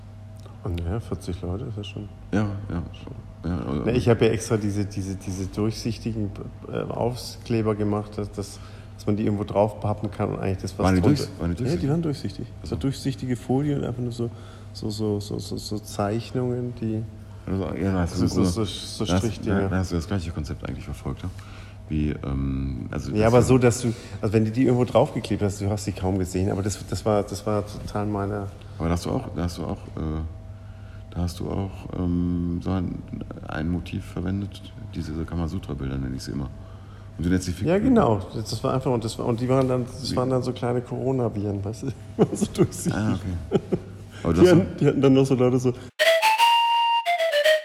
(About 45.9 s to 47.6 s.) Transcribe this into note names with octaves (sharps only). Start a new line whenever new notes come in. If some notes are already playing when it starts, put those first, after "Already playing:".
D#5
E5
A5
A#5
F5
E5
D5
D#5